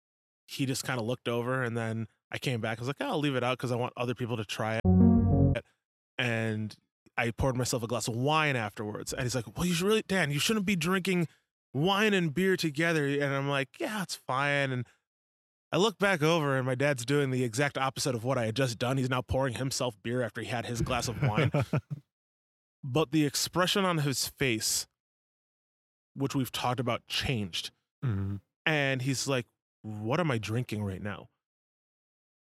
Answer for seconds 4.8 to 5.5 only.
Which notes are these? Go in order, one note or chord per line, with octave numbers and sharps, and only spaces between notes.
F#2 F#3
A#3
G1
C#3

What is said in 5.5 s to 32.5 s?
it, and I poured myself a glass of wine afterwards, and he's like, "Well, you should really, Dan, you shouldn't be drinking wine and beer together." And I'm like, "Yeah, it's fine." And I look back over, and my dad's doing the exact opposite of what I had just done. He's now pouring himself beer after he had his glass of wine. but the expression on his face, which we've talked about, changed, Mhm. and he's like, "What am I drinking right now?"